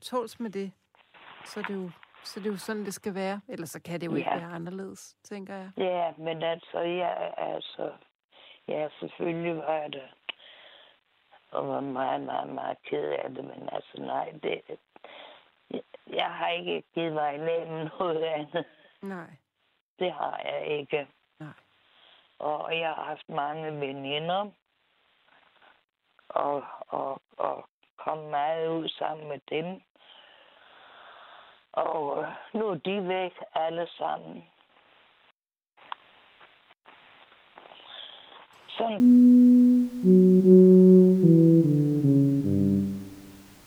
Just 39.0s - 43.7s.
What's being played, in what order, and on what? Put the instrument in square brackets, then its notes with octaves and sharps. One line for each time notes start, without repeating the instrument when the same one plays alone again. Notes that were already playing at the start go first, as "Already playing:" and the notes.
Already playing: [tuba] B3
F#3
F#3
E3
D3
C#3
G2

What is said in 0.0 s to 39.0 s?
tåls med det, så er det jo, så er det jo sådan, det skal være. Ellers så kan det jo ikke Ja. være anderledes, tænker jeg. Ja, men altså, jeg altså, ja, selvfølgelig var jeg det. Og var meget, meget, meget ked af det, men altså, nej, det, jeg, jeg har ikke givet mig ned med noget andet. Nej. Det har jeg ikke. Nej. Og jeg har haft mange veninder, og, og, og kom meget ud sammen med dem. Og øh, nu er de væk alle sammen. Sådan